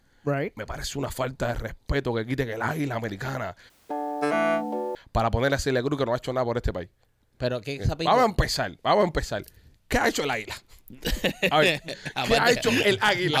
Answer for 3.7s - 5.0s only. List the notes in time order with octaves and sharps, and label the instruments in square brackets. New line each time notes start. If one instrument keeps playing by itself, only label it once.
[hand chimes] D4 A4 D5 F#5 A5
[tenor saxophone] D3
[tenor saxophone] E3 [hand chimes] A3 D4 B4 F#5 A5
[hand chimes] F#4 B4 D5 A5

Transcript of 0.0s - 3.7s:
Right. Me parece una falta de respeto que quite que el águila americana